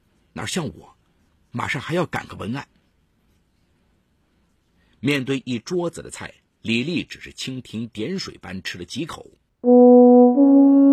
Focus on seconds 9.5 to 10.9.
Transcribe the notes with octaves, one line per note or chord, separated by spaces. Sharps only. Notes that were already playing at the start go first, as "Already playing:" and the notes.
B3
C#4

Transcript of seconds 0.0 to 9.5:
哪像我，马上还要赶个文案。”面对一桌子的菜，李丽只是蜻蜓点水般吃了几口，